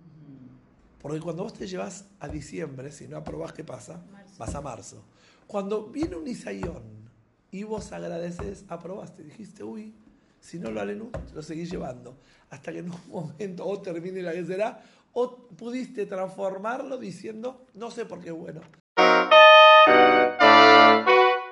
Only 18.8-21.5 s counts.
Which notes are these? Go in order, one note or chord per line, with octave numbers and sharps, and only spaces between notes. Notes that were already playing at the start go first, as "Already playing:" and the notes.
F#3 C4 D#4 A#4 F5
D#5 A5
G2 B2 D#4 F#5
A2 A3 D4 D5 F5 B5
F#4 B4